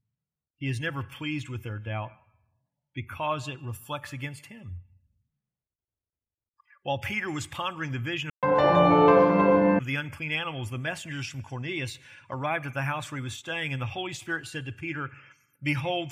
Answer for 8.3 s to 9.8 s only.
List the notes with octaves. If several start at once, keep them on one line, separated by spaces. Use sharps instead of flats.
D3 C5
D5
F3
D5
D4 A4
G2 C5
G3
C5
D4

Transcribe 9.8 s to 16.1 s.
of the unclean animals, the messengers from Cornelius arrived at the house where he was staying, and the Holy Spirit said to Peter, Behold,